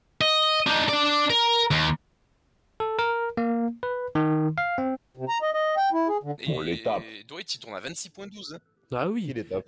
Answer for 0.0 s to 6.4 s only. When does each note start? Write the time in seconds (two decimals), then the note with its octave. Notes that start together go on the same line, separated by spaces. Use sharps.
0.21 D#5
0.67 D4 D#4
0.88 D4 D5
1.30 A#4
1.71 D#2
2.80 A4
2.99 A#4
3.37 A#3
3.83 B4
4.15 D#3
4.58 F5
4.78 C4
5.17 C3
5.29 A#5
5.42 D#5
5.54 D#5
5.77 G5
5.93 E4
6.08 G#4
6.23 D3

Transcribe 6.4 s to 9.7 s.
Et, et Dwight, il tourne à 26.12. Hein. ah oui, Il est top.